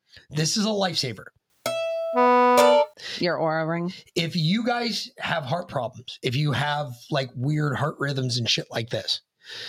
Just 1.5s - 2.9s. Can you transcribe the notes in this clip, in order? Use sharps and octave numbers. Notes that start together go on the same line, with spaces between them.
E5
B3
A4 A#4 D5